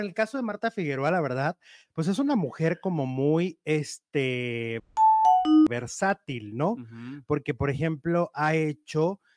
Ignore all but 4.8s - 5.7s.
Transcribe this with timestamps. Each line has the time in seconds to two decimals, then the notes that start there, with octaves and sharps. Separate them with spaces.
4.97 A5
5.25 F#5
5.45 D#4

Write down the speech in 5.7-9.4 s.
versátil, ¿no? Porque, por ejemplo, ha hecho